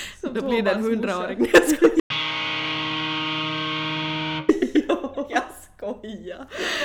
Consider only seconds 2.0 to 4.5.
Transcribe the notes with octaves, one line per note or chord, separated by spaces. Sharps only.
D#3 C#4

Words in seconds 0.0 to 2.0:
Då blir det en hundraåring. Jag.